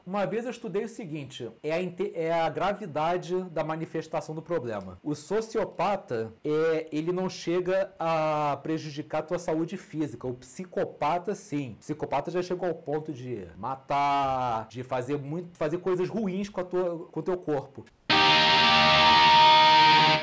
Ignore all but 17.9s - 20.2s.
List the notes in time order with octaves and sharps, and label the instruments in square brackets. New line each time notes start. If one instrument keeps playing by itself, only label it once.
[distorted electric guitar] D#4 G4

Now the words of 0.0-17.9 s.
Uma vez eu estudei o seguinte, é a, é a gravidade da manifestação do problema. O sociopata, é, ele não chega a prejudicar a tua saúde física. O psicopata, sim. O psicopata já chegou ao ponto de matar, de fazer muito, fazer coisas ruins com, a tua, com o teu corpo.